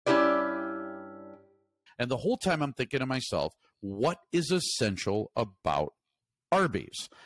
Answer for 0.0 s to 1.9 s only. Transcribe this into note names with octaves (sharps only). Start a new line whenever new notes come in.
G2 C#4 E4 G4 B4 D5